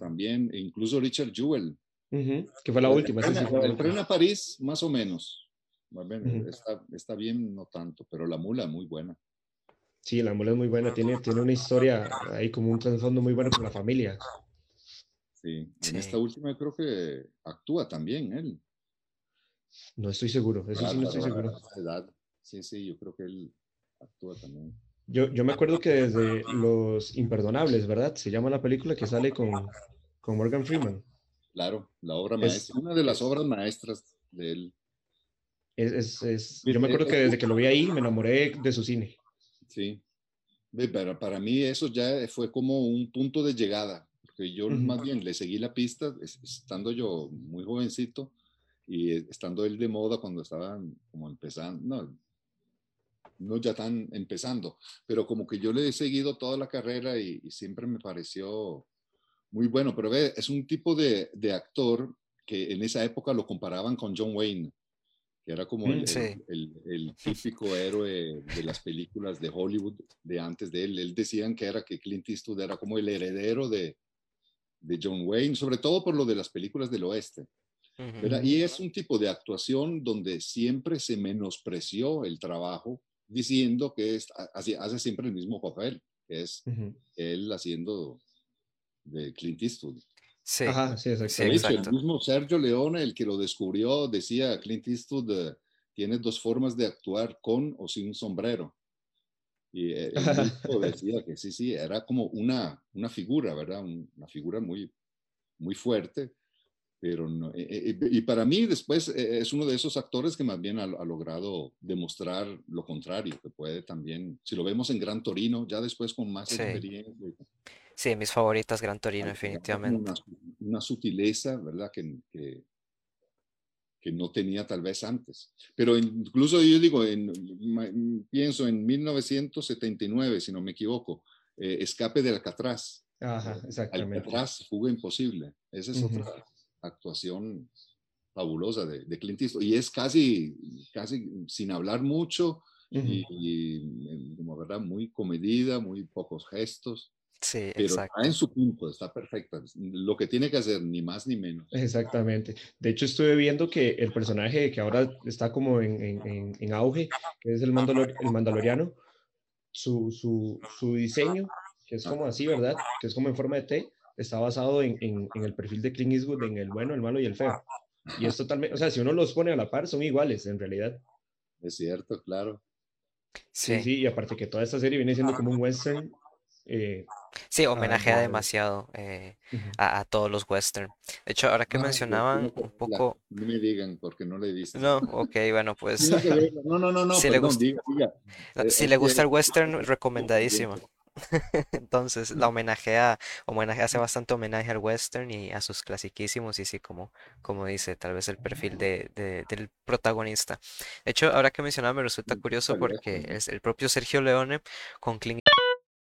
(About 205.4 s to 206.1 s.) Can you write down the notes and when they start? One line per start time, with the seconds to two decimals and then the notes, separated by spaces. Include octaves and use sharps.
205.47 D5
205.53 C#6
205.58 B4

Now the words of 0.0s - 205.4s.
también, e incluso Richard Jewell. que fue la última. El, tren a París, más o menos. está, está, bien, no tanto, pero La Mula muy buena. Sí, La Mula es muy buena, tiene, tiene una historia ahí como un trasfondo muy bueno con la familia. Sí, en esta última creo que actúa también él. No estoy seguro, eso sí no estoy seguro. Sí, sí, yo creo que él actúa también. Yo, yo me acuerdo que desde Los Imperdonables, ¿verdad? Se llama la película que sale con, con Morgan Freeman. Claro, la obra maestra, una de las obras maestras de él. Es, es, yo me acuerdo que desde que lo vi ahí me enamoré de su cine. Sí, pero para mí eso ya fue como un punto de llegada, porque yo más bien le seguí la pista estando yo muy jovencito y estando él de moda cuando estaban como empezando, no, no ya tan empezando, pero como que yo le he seguido toda la carrera y, siempre me pareció muy bueno, pero ve, es un tipo de, de, actor que en esa época lo comparaban con John Wayne, que era como el, mm, el, el, típico héroe de las películas de Hollywood de antes de él. Él decían que era que Clint Eastwood era como el heredero de, de John Wayne, sobre todo por lo de las películas del oeste. Y es un tipo de actuación donde siempre se menospreció el trabajo, diciendo que es, hace, hace siempre el mismo papel, que es él haciendo de Clint Eastwood. Sí, sí, exactamente. el mismo Sergio Leone, el que lo descubrió, decía Clint Eastwood eh, tiene dos formas de actuar con o sin sombrero. Y el decía que sí, sí, era como una, una figura, ¿verdad? Una figura muy, muy fuerte pero no, eh, eh, y para mí después eh, es uno de esos actores que más bien ha, logrado demostrar lo contrario, que puede también, si lo vemos en Gran Torino, ya después con más experiencia. Sí, mis favoritas Gran Torino, definitivamente. Una, sutileza, ¿verdad? Que, que, que, no tenía tal vez antes. Pero incluso yo digo, en, pienso en 1979, si no me equivoco, Escape del Alcatraz. Ajá, exactamente. Alcatraz, Fuga Imposible. Esa es otra actuación fabulosa de, de, Clint Eastwood. Y es casi, casi sin hablar mucho y, como verdad, muy comedida, muy pocos gestos. Sí, pero está en su punto, está perfecta. Lo que tiene que hacer, ni más ni menos. Exactamente. De hecho, estuve viendo que el personaje que ahora está como en, en, en auge, que es el, Mandalor el Mandaloriano, su, su, su diseño, que es como así, ¿verdad? Que es como en forma de T, está basado en, en, el perfil de Clint Eastwood, en el bueno, el malo y el feo. Y es totalmente, o sea, si uno los pone a la par, son iguales en realidad. Es cierto, claro. Sí, sí, y aparte que toda esta serie viene siendo como un western. Eh, sí, homenajea demasiado eh, a, a, todos los western. De hecho, ahora que mencionaban un poco... no me digan porque no le visto. No, ok, bueno, pues... No, no, no, no. Si, le, gusta, si le gusta el western, recomendadísimo. Entonces, la homenajea, homenaje, hace bastante homenaje al western y a sus clasiquísimos, y sí, como, como dice, tal vez el perfil de, del protagonista. De hecho, ahora que mencionaba, me resulta curioso porque el, el propio Sergio Leone con Clint